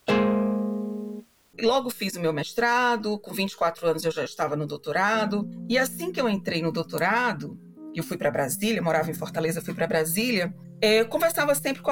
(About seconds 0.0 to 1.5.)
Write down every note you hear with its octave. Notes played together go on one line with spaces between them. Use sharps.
G#3 A#3 G#4 C5 E5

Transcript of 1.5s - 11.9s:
E logo fiz o meu mestrado, com 24 anos eu já estava no doutorado. E assim que eu entrei no doutorado, eu fui para Brasília, morava em Fortaleza, fui para Brasília, eh, eu conversava sempre com